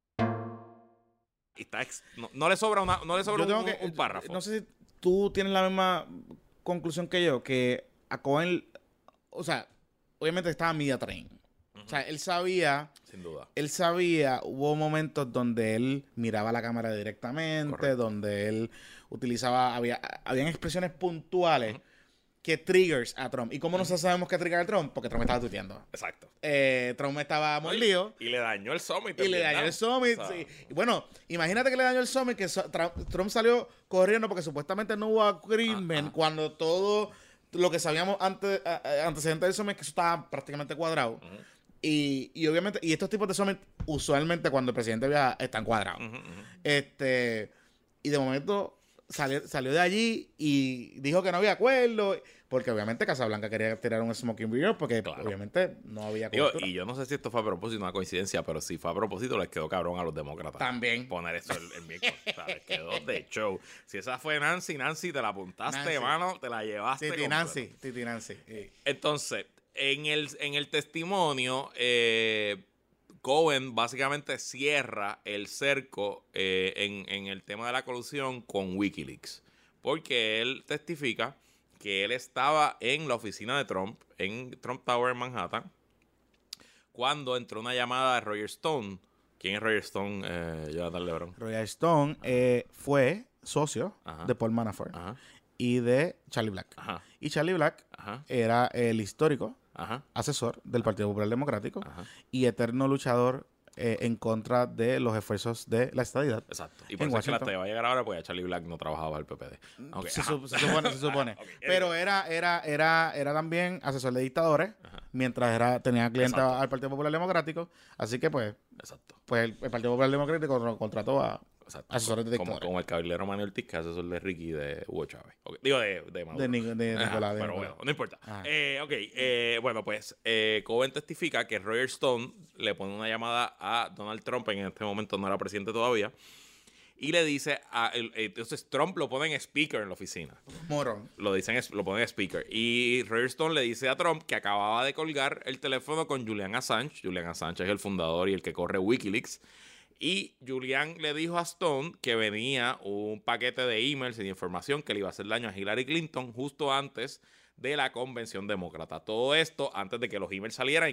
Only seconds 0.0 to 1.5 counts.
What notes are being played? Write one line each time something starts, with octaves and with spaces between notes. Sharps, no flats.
A2 A3 A#3 F4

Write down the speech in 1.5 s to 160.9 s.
está ex- no, no le sobra una, no le sobra Yo tengo un, que- un párrafo. No sé si tú tienes la misma conclusión que yo, que a Cohen, o sea, obviamente estaba media train. O sea, él sabía, Sin duda. él sabía, hubo momentos donde él miraba la cámara directamente, Correcto. donde él utilizaba, había, habían expresiones puntuales que triggers a Trump. ¿Y cómo nosotros sabemos que trigger a Trump? Porque Trump estaba tuiteando. Exacto. Eh, Trump estaba mordido. Y le dañó el summit. Y le dañó el Summit. O sea, sí. Y bueno, imagínate que le dañó el Summit, que so- Trump salió corriendo porque supuestamente no hubo agreement cuando todo lo que sabíamos antes, a- antecedentes del Summit, que eso estaba prácticamente cuadrado. y, y obviamente, y estos tipos de Summit, usualmente cuando el presidente viaja, están cuadrados. Este, y de momento salió, salió de allí y dijo que no había acuerdo, porque obviamente Casablanca quería tirar un smoking mirror, porque Claro. obviamente no había Digo, y yo no sé si esto fue a propósito, una coincidencia, pero si fue a propósito, les quedó cabrón a los demócratas. También. Poner eso el, el miércoles. O sea, les quedó de show. Si esa fue Nancy, Nancy, te la apuntaste, Nancy. mano, te la llevaste. Titi. Nancy, Titi Nancy. Entonces, en el, en el testimonio, eh, Cohen básicamente cierra el cerco eh, en, en el tema de la colusión con Wikileaks. Porque él testifica que él estaba en la oficina de Trump, en Trump Tower en Manhattan, cuando entró una llamada de Roger Stone. ¿Quién es Roger Stone, eh, Jonathan Lebron? Roger Stone eh, fue socio Ajá. de Paul Manafort Ajá, y de Charlie Black. Ajá. Y Charlie Black era el histórico ajá. asesor del Partido Popular Democrático Ajá. y eterno luchador eh, en contra de los esfuerzos de la estadidad. Exacto. Y por eso es que la te va a llegar ahora porque Charlie Black no trabajaba el PPD. Ok, se, ajá. su- se supone, se supone. Ok, Pero era, era, era, era también asesor de dictadores, mientras era, tenía cliente Exacto. al Partido Popular Democrático. Así que pues, Exacto. pues el, el Partido Popular Democrático contra- contrató a Asesores de como, como el caballero Manuel Ortiz, que es asesor de Ricky de Hugo Chávez. Digo, de, de Maduro. De de Ajá, Nicolás, de Pero bueno, no importa. Eh, ok, eh, bueno, pues eh, Cohen testifica que Roger Stone le pone una llamada a Donald Trump, en este momento no era presidente todavía, y le dice, a, entonces Trump lo pone en speaker en la oficina. Morón. Lo dicen, lo ponen en speaker. Y Roger Stone le dice a Trump que acababa de colgar el teléfono con Julian Assange. Julian Assange es el fundador y el que corre Wikileaks. Y Julian le dijo a Stone que venía un paquete de emails y de información que le iba a hacer daño a Hillary Clinton justo antes de la convención demócrata. Todo esto antes de que los emails salieran y